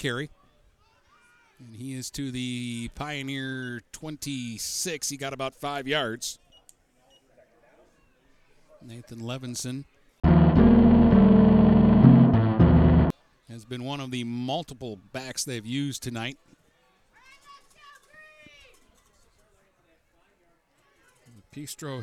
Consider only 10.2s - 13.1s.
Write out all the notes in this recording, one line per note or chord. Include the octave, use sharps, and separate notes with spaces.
D#2 F3
E1 B2 G#3 A#3
D#1 G3 A3
C3 F3 A#3 C4
A2
A1 D#2 B2 F3